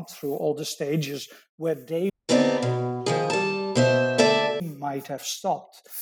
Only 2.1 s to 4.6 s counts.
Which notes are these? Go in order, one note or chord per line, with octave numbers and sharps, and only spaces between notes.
D#2 D3 B3 C4 D#4 D5
B2
D#3 F3 G#4
G3 A5
B2 C5 E5
D2 D3 A4 D5 E5 A5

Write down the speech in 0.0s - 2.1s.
through all the stages where they